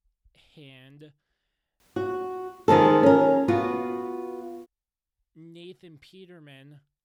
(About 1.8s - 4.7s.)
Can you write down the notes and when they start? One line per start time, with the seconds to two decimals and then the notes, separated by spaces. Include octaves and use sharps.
1.96 F#4
2.68 D#3 F3 G#3 A4
3.03 C#4 A#4
3.48 B3 F4 F#4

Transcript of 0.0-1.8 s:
hand,